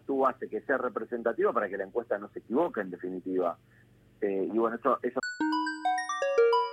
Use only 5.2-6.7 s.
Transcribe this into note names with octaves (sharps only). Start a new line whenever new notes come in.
F#6
D#4
B5
G6
F#5
A#6
D6
C#5
A#4
B5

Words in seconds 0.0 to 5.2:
tu base que sea representativa para que la encuesta no se equivoque en definitiva. Eh, y bueno, eso, eso